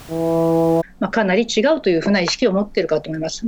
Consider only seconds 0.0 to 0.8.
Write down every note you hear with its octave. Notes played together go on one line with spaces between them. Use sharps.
E3